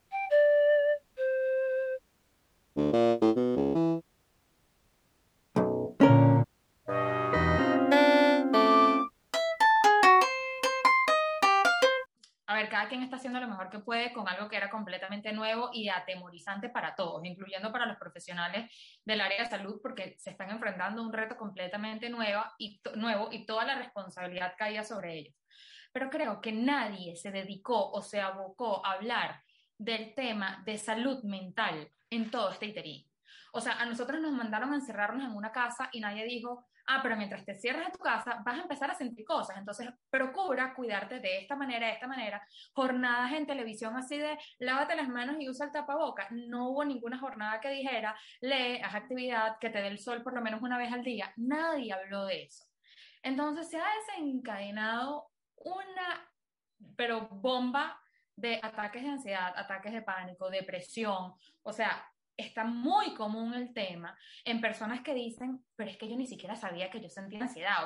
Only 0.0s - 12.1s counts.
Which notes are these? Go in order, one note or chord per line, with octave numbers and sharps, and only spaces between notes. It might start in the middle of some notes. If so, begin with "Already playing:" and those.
G5
D5
C5
D2
A#2
A2
B2
C#2
E3
B1 F#2
A#2 D3 C#4 A#4
G2 B2 D#5
E2 D#4 B4
C4 C#4 F4
D4
A3 D6
E5
A5
G#4
F#4
C5
C5
C6
D#5
G4
F5
C5